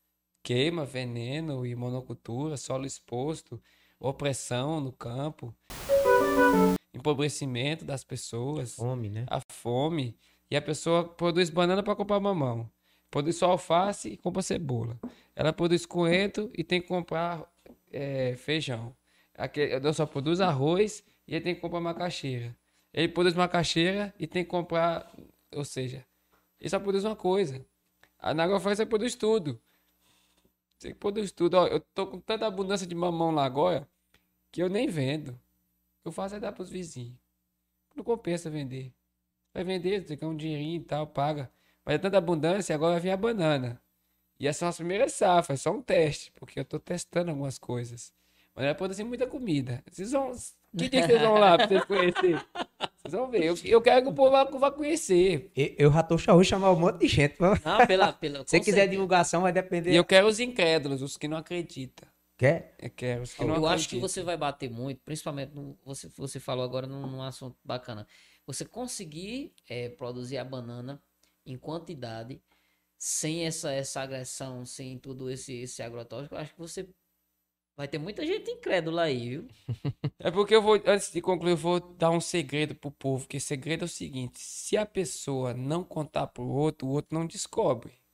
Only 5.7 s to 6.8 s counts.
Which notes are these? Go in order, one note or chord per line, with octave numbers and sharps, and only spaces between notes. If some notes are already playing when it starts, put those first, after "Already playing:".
C#5
G4 B4
C#4 D5
C#4 B4
F#3 A4